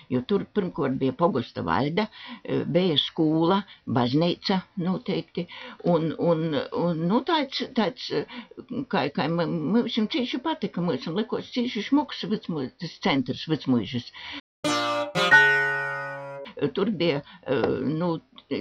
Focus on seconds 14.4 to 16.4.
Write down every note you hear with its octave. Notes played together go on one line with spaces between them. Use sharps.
A#2 D4
F3 G3
C#3 A5 F#6 A#6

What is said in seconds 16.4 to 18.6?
tur bija, nu,